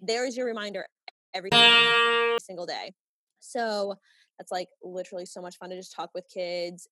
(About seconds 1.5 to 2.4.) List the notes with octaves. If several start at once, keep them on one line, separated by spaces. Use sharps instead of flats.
A#3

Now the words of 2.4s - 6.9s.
single day. So that's like literally so much fun to just talk with kids